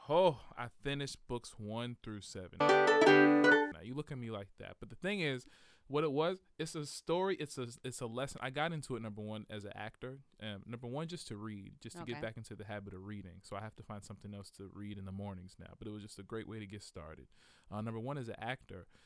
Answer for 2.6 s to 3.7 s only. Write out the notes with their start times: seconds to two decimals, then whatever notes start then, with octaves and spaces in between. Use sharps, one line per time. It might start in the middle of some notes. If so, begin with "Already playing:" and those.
Already playing: D3 B3 D4
2.69 G4
2.87 A4
3.01 E4
3.06 D3 B3 D4 G4
3.44 B4
3.51 A4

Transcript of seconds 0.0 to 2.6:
Oh, I finished books one through seven.